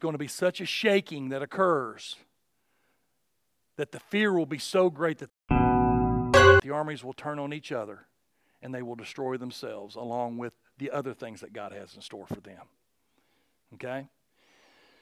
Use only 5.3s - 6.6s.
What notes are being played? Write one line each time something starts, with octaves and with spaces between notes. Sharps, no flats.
A1 B2 D#3 C#4
F#2 G4 C5 C#5 F#6